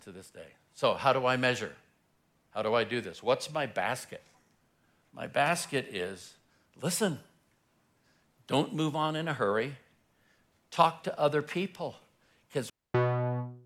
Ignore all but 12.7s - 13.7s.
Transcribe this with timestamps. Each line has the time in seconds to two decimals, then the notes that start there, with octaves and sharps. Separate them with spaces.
12.94 B2